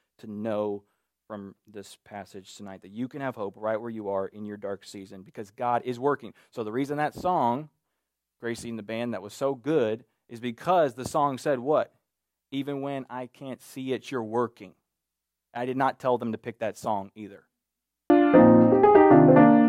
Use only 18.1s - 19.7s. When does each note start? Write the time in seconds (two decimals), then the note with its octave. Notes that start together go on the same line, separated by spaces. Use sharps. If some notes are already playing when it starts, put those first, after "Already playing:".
Already playing: D4 F4
18.33 A#2 F3 C4 D#4
18.72 G4
18.83 G#4
18.95 D#4 G4
19.10 C3 D#3 D4 F4
19.28 C4
19.36 A#3 D4